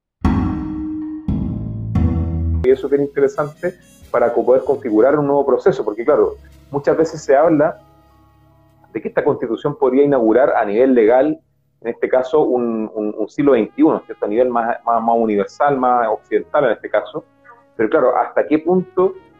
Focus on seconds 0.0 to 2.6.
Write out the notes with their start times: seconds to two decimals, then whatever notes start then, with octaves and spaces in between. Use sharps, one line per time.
0.25 D#4
1.28 A1
1.95 E2